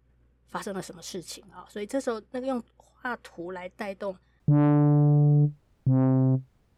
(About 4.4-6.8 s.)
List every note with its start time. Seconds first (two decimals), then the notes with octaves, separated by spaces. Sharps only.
4.48 D3
5.87 C3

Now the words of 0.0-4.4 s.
发生了什么事情啊。所以这时候那个用画图来带动